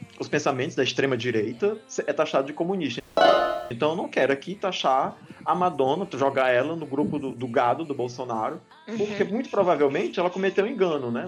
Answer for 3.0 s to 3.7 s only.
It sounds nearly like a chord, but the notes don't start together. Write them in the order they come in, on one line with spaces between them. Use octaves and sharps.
E5 F#5 F4 D#5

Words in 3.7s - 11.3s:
Então eu não quero aqui taxar a Madonna, jogar ela no grupo do, do gado do Bolsonaro, porque muito provavelmente ela cometeu um engano, né?